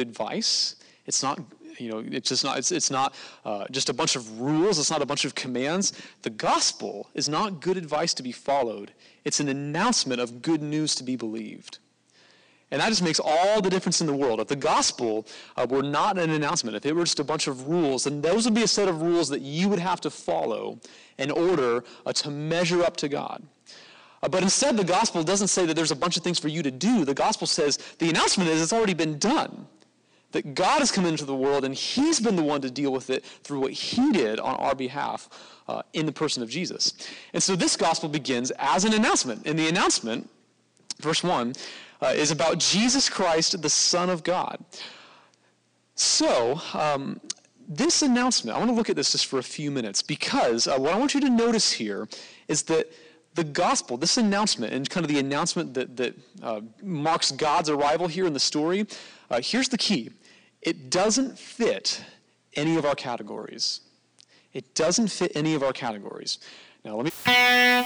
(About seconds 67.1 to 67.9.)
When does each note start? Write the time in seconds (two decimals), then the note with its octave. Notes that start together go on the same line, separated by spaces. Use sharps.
67.27 B3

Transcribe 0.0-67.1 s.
advice. It's not, you know, it's just not, it's, it's not uh, just a bunch of rules. It's not a bunch of commands. The gospel is not good advice to be followed. It's an announcement of good news to be believed. And that just makes all the difference in the world. If the gospel uh, were not an announcement, if it were just a bunch of rules, then those would be a set of rules that you would have to follow in order uh, to measure up to God. Uh, but instead, the gospel doesn't say that there's a bunch of things for you to do. The gospel says the announcement is it's already been done. That God has come into the world and He's been the one to deal with it through what He did on our behalf uh, in the person of Jesus. And so this gospel begins as an announcement. And the announcement, verse 1, uh, is about Jesus Christ, the Son of God. So, um, this announcement, I want to look at this just for a few minutes because uh, what I want you to notice here is that the gospel, this announcement, and kind of the announcement that, that uh, marks God's arrival here in the story, uh, here's the key it doesn't fit any of our categories. It doesn't fit any of our categories. Now, let me